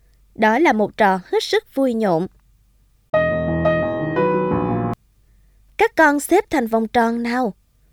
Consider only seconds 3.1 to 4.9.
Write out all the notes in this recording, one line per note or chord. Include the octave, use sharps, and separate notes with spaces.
E1 D#5
E1
E2
E1 D#5
E2
D#3
F#3 B4
F#3
A#1
A#2